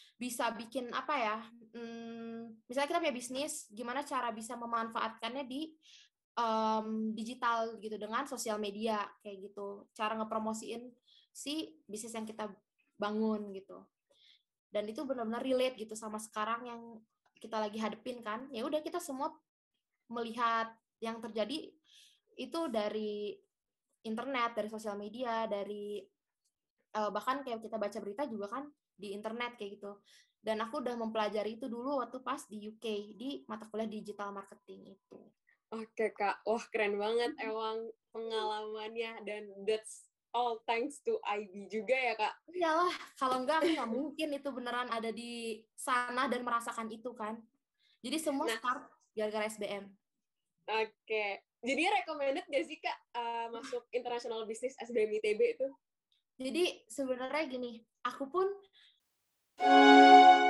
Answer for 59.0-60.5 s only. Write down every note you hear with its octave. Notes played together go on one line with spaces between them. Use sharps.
C#4 F4 G#4 F#5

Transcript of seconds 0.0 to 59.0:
bisa bikin apa ya? Hmm, misalnya kita punya bisnis, gimana cara bisa memanfaatkannya di um, digital gitu dengan sosial media kayak gitu. Cara ngepromosiin si bisnis yang kita bangun gitu. Dan itu benar-benar relate gitu sama sekarang yang kita lagi hadepin kan. Ya udah kita semua melihat yang terjadi itu dari internet, dari sosial media, dari uh, bahkan kayak kita baca berita juga kan di internet kayak gitu. Dan aku udah mempelajari itu dulu waktu pas di UK di mata kuliah digital marketing itu. Oke kak, wah keren banget emang pengalamannya dan that's all thanks to IB juga ya kak. Iyalah, kalau enggak nggak mungkin itu beneran ada di sana dan merasakan itu kan. Jadi semua nah, start gara-gara SBM. Oke, jadi recommended gak sih kak uh, masuk international business SBM ITB itu? Jadi sebenarnya gini, aku pun